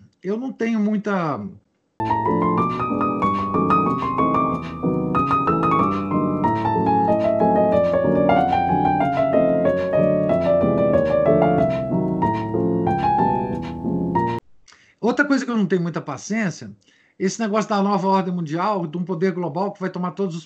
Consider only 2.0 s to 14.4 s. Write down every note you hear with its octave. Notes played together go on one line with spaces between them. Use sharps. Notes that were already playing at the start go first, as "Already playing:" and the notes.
Already playing: A2 A5
A#5
F3 A3 D4 B5
C6
B2 D6
D#6
G#3 B3 D4
D#6
G2 C#6
C#6
D#3 F#3 A3 C#4 D6
D#6
C3 C#6
C6
E3 A3 C4 D#4 C#6
D6
E2
C3 D#3 F#3 B3
C#3 D#6
D#6
E3 A3 E6
D#6
C#6
G2 D6
D3 F#3 A#3 D#4 C6
A2 A#5
A5
F#3 A3 C#4
G#5
A2 D#5
E5
F#3 A3 C4 D#4 G#5
D#5
F2 D5
C#5
D3 F#3 A#3 C#4
D5
F5
F2 F#5
G5
D3 F#3 G#5
G5
C#3 F5
E5
F3 A3 C4 D#4 D#5
F#2 C#5
D#5
D3 F#3 A3 D5
F2 E5
D5
C3 E3 G#3 B3 D5
D5
D#2 C#5
D5
D3 F3 A3 E5
F5
C2 E5
C3 D#3 F#3
A2 A#5
F3 A3 C#4
C#2 G5
G#5
B2 G3 B3 A5
E2
C3 F3 G#3 C#4
A#2 A#5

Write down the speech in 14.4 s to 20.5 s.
Outra coisa que eu não tenho muita paciência, esse negócio da nova ordem mundial, de um poder global que vai tomar todos os